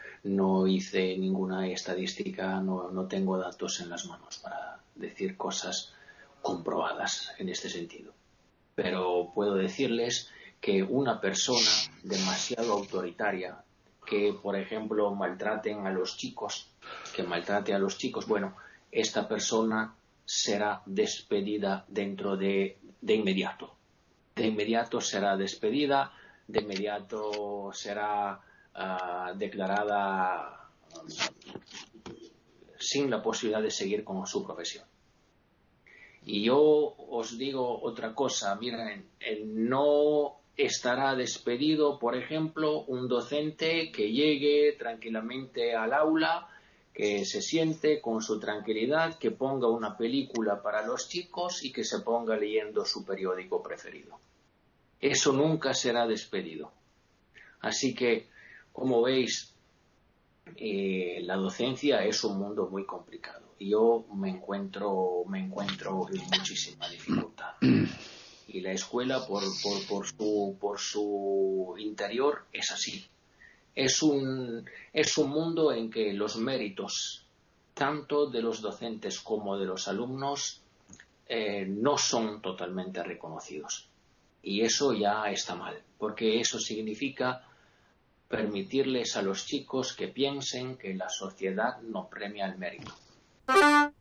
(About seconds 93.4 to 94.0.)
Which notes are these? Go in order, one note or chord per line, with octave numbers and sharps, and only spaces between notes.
C4
G4
D4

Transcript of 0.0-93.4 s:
no hice ninguna estadística, no, no tengo datos en las manos para decir cosas comprobadas en este sentido. Pero puedo decirles que una persona demasiado autoritaria, que por ejemplo maltraten a los chicos, que maltrate a los chicos, bueno, esta persona será despedida dentro de, de inmediato. De inmediato será despedida, de inmediato será ah, declarada sin la posibilidad de seguir con su profesión. Y yo os digo otra cosa, miren, no estará despedido, por ejemplo, un docente que llegue tranquilamente al aula, que se siente con su tranquilidad, que ponga una película para los chicos y que se ponga leyendo su periódico preferido. Eso nunca será despedido. Así que, como veis, eh, la docencia es un mundo muy complicado. Yo me encuentro, me encuentro en muchísima dificultad. Y la escuela, por, por, su, por su interior, es así. Es un, es un mundo en que los méritos, tanto de los docentes como de los alumnos, eh, no son totalmente reconocidos. Y eso ya está mal, porque eso significa permitirles a los chicos que piensen que la sociedad no premia el mérito.